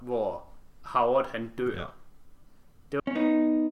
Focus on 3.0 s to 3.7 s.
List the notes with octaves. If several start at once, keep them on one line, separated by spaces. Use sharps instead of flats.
C#4
B3 D#4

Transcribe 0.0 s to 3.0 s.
hvor Howard han dør, Ja. ja. det